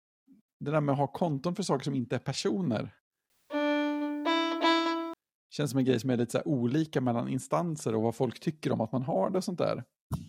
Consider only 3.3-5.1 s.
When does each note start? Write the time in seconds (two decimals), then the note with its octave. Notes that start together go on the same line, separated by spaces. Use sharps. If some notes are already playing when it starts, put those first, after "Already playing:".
3.51 D4
4.25 E4
4.62 E4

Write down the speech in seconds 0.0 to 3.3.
det där med att ha konton för saker som inte är personer